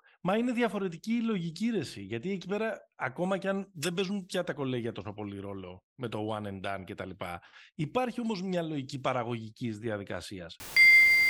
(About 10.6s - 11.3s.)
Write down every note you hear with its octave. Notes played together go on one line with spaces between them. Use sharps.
C7